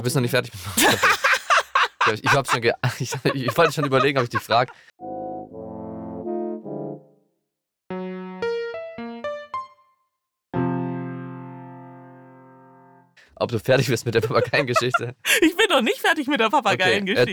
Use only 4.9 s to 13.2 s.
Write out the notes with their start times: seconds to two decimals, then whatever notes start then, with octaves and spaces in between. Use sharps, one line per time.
5.01 G#1 G2 E4 C5 F#5
5.52 F2 A2
6.24 A3 D#4 F4
6.64 D3 F3 G3 G#3 E4
7.90 F#3
8.42 A#4
8.74 E5
8.98 A#3
9.24 D5
9.54 C6
10.54 C3 F3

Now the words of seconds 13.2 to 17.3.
ob du fertig bist mit der Papageiengeschichte. Ich bin noch nicht fertig mit der Papageiengeschichte.